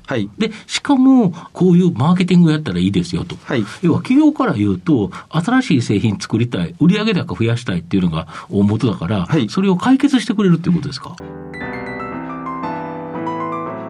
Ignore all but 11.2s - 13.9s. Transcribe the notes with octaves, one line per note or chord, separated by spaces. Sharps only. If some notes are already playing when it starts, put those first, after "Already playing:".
Already playing: E2 D3 G3 B3
B6
C2 B2 G3 B3 A6
C7
B6
E6
C2 C3 E3
D6
C6
G2 E3 B3 A5
A2 E3 B3 E4 B5
B5
C6
D6
A2 F#3 A3 C4 E4